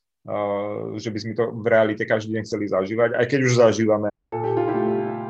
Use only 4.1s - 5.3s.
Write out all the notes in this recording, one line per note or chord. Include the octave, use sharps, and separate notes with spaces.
A#2 A4
G4
F4
E4 G4
A3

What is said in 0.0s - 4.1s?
uh, že by sme to v realite každý deň chceli zažívať, aj keď už zažívame